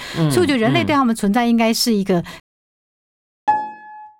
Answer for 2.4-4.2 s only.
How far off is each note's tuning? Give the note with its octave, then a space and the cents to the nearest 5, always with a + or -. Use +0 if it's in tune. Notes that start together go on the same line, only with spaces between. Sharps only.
G#5 +45